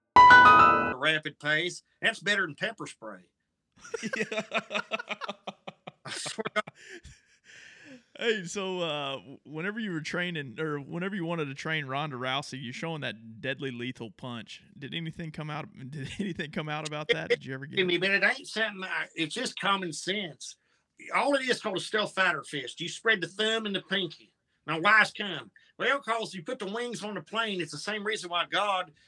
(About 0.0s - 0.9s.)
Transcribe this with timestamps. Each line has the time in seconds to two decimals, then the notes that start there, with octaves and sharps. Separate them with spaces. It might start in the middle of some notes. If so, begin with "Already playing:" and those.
0.16 B5
0.30 F#6
0.45 D#6
0.59 E6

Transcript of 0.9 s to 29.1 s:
a rapid pace, that's better than pepper spray. I swear to God. Hey, so uh, whenever you were training, or whenever you wanted to train Ronda Rousey, you're showing that deadly lethal punch. Did anything come out? Did anything come out about that? Did you ever get? Mean, but it ain't something. I, it's just common sense. All it is called a stealth fighter fist. You spread the thumb and the pinky. Now, why's come? Well, because you put the wings on the plane. It's the same reason why God